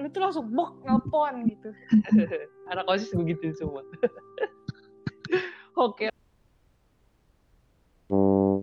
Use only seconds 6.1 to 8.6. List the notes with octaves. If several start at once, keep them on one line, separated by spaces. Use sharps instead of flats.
G2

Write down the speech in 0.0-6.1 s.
lu tuh langsung bok nelpon gitu. Anak osis gue gituin semua. Oke